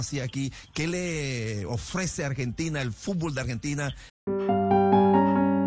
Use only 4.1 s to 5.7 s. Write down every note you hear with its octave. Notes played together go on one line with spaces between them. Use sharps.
G3
G2 F5
G3 G5
G2 G#5
C#4 A#5
C#4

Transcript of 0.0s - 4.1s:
hacía aquí? ¿Qué le ofrece a Argentina, el fútbol de Argentina,